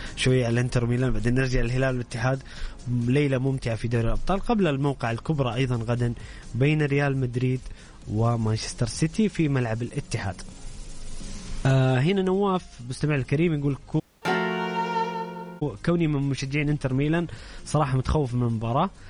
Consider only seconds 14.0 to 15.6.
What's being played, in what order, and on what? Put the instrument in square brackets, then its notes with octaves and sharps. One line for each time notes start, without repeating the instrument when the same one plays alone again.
[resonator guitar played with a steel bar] F3 A3 F#4 [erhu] A#4